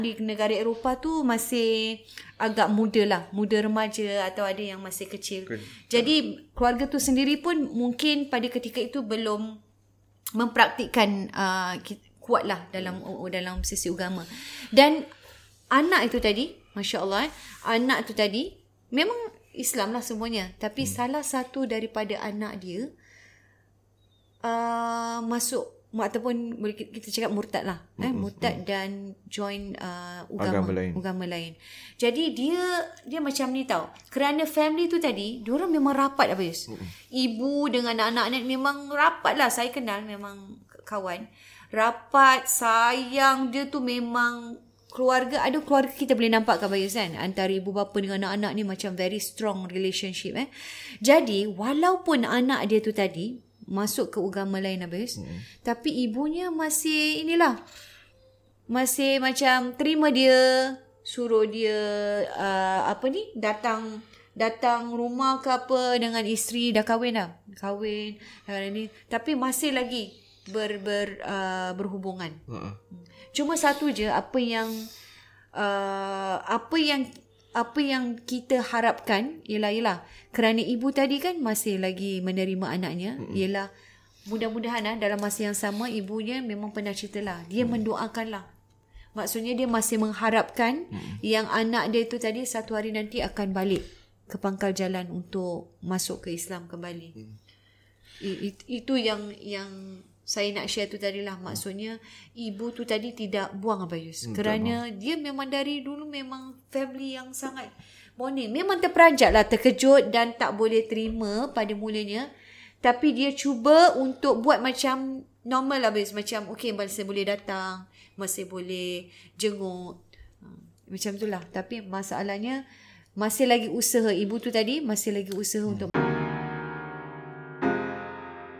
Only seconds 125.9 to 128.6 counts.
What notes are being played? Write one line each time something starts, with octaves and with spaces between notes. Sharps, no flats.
D2 C3 D#3 F#3 A#3
F2 C3 F3 G#3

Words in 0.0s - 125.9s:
di negara Eropah tu masih agak muda lah. Muda remaja atau ada yang masih kecil. Okay. jadi keluarga tu sendiri pun mungkin pada ketika itu belum mempraktikkan uh, kuat lah dalam dalam sisi agama. Dan anak itu tadi Masya Allah. Anak tu tadi memang Islam lah semuanya. Tapi hmm. salah satu daripada anak dia uh, masuk ataupun boleh kita cakap murtad lah. Eh, hmm. Murtad dan join uh, agama, Agama lain. agama lain. Jadi dia dia macam ni tau. Kerana family tu tadi, diorang memang rapat apa Yus? Hmm. Ibu dengan anak-anak ni memang rapat lah. Saya kenal memang kawan. Rapat, sayang dia tu memang keluarga ada keluarga kita boleh nampak kan Bayus kan antara ibu bapa dengan anak-anak ni macam very strong relationship eh. Jadi walaupun anak dia tu tadi masuk ke agama lain Bayus hmm. tapi ibunya masih inilah masih macam terima dia suruh dia uh, apa ni datang datang rumah ke apa dengan isteri dah kahwin dah. Kahwin ni. Tapi masih lagi ber, ber uh, berhubungan. Uh-uh. Cuma satu je apa yang uh, apa yang apa yang kita harapkan ialah ialah kerana ibu tadi kan masih lagi menerima anaknya mm-hmm. ialah mudah-mudahan lah, dalam masa yang sama ibunya memang pernah cerita lah dia mm. mendoakan lah maksudnya dia masih mengharapkan mm. yang anak dia tu tadi satu hari nanti akan balik ke pangkal jalan untuk masuk ke Islam kembali mm. I, itu yang yang saya nak share tu tadi lah maksudnya ibu tu tadi tidak buang Abayus hmm, kerana tak dia memang dari dulu memang family yang sangat bonding. Memang terperanjat lah terkejut dan tak boleh terima pada mulanya. Tapi dia cuba untuk buat macam normal lah Abayus macam okay masih boleh datang masih boleh jenguk. Macam tu lah. Tapi masalahnya masih lagi usaha ibu tu tadi masih lagi usaha hmm. untuk